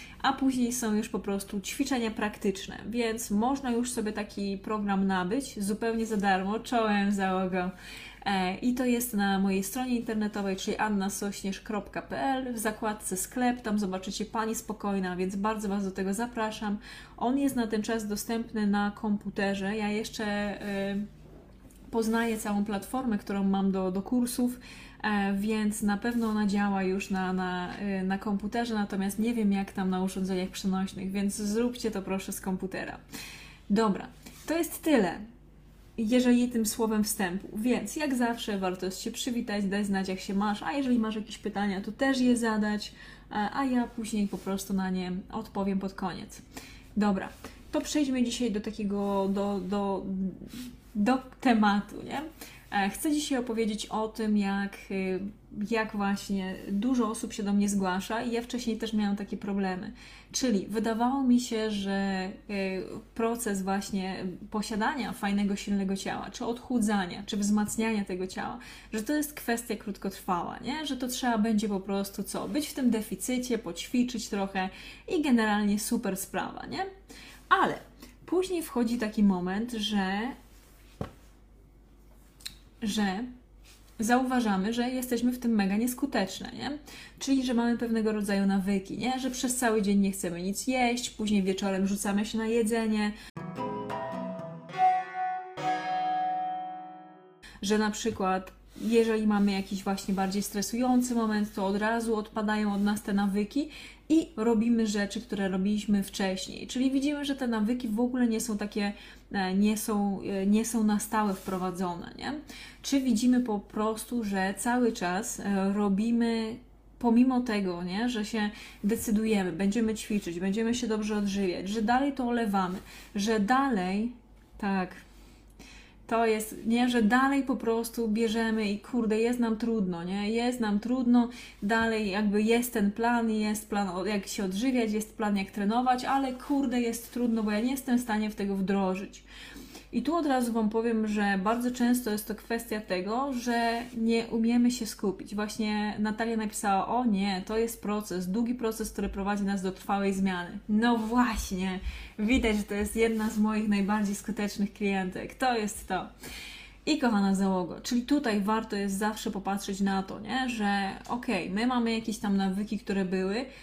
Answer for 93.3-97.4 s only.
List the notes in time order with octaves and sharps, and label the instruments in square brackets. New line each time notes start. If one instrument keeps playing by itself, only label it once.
[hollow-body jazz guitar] E3 F#3
B1 G#3 C4 C5 B5
C3 E5 G5 A#5 B5
F#3 B3 E5
E3
[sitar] F3 F#4
E3 F#3 D#4